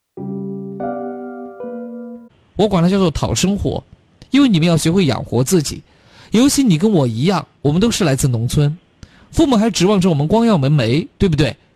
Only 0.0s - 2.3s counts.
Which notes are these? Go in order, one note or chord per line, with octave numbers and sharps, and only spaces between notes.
C#3 G3 G4
B3 G4 D5 F5 F#5
A#3 B4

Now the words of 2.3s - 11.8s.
我管它叫做讨生活，因为你们要学会养活自己。尤其你跟我一样，我们都是来自农村，父母还指望着我们光耀门楣，对不对？